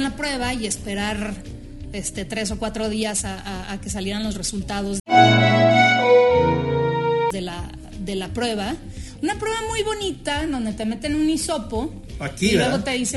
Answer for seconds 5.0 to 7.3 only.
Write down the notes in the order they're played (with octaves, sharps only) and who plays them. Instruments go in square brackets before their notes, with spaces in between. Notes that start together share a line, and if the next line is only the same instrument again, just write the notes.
[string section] A#2 G#3 C#4 E4 F#5
E5
F#5
B4
E2 C#3 E3 A#4
A#4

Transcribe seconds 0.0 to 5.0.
la prueba y esperar este tres o cuatro días a, a- a que salieran los resultados